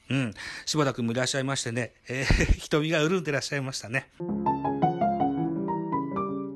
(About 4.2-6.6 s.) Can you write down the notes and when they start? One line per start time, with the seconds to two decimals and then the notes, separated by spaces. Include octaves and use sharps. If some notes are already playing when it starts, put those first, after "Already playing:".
Already playing: F3
4.29 C#2
4.46 C#3 A5
4.64 C#3 G#5
4.82 F3 F#5
5.01 C#2 F5
5.20 C#3 F#5
5.37 E3
5.56 G3
5.68 A#5
5.74 E3
5.92 C#3 B5
6.11 G3 D6
6.28 C#3